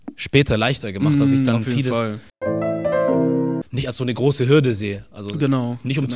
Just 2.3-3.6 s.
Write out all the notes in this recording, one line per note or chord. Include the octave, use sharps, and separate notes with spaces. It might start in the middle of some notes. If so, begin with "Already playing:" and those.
C5
A2 E3 D5
E5
D5
C5
C3 E3 A#4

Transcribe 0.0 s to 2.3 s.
später leichter gemacht, dass ich Mm, dann vieles Fall.